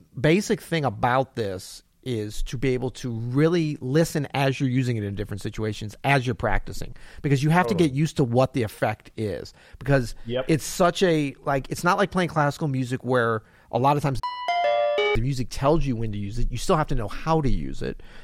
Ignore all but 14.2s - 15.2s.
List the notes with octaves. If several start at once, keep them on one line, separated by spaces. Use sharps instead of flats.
B5
F5
D5
G#4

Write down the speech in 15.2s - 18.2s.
the music tells you when to use it you still have to know how to use it